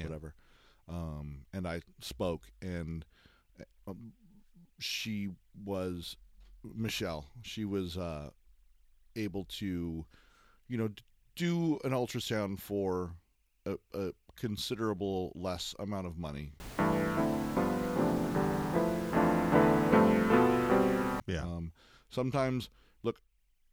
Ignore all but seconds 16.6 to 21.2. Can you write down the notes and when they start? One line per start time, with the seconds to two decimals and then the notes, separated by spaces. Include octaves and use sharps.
16.79 G2 E3 A3
17.17 D3 A3 C4 E4
17.56 G2 F3 B3 F4 B4
17.96 E2 C3 F3 A3 D4
18.35 E2 D3 G3
18.73 F3 A3 E4 B4
19.13 F2 E3 A3 D4 F4
19.52 E2 D3 A3 E4 B4
19.92 G2 F3 A3 C4
20.30 B2 B3 F4 A4
20.70 B2 G3 C4